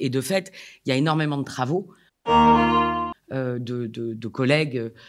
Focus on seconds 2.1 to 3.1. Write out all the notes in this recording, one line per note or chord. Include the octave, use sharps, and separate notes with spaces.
D#2 D#3 A#3 A#4
F4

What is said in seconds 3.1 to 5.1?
de, de, de, collègues euh,